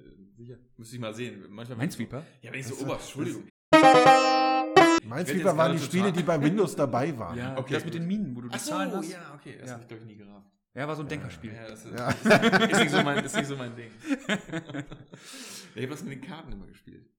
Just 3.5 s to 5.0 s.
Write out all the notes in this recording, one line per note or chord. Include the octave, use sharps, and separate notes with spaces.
D#4
C4
B3
C4
F#4
E4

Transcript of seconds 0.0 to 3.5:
Äh, Sicher. Müsste ich mal sehen. Manchmal Minesweeper? Ja, wenn ich so ober, Entschuldigung.